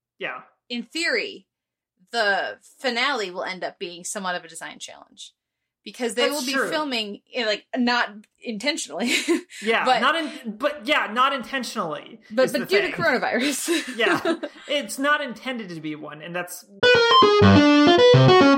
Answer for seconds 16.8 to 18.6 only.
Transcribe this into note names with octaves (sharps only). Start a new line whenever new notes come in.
B4
A#4
C6
G#4
G2
D4
F4
B4
C3
F#4
C#4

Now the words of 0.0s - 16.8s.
yeah, in theory, the finale will end up being somewhat of a design challenge because they That's will be true. filming eh, like not intentionally, yeah, But- not in, but yeah, not intentionally. but but due thing. to coronavirus. yeah it's not intended to be one and that's